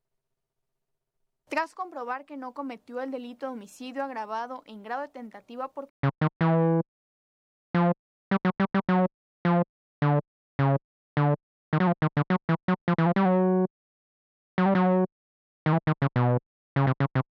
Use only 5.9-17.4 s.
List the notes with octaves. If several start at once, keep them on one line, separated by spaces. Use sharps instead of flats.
C#3
D#3
E3
F3
G3
F#3
G3
G3
F#3
F3
D3
C#3
D3
D#3
F#3
F3
D#3
D3
F#3
E3
F#3
F3
E3
F3
G3
F#3
F#3
G3
F#3
D#3
E3
D#3
C#3
B2
C#3
C3
C#3
C3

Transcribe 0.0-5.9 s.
Tras comprobar que no cometió el delito de homicidio agravado en grado de tentativa por